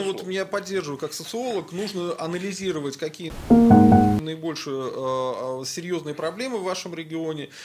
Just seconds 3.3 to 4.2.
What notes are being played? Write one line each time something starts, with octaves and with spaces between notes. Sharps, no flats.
A#3 F5
G#2 F#5
G#2 F#5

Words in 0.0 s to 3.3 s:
безусловно. вот я поддерживаю, как социолог, нужно анализировать, какие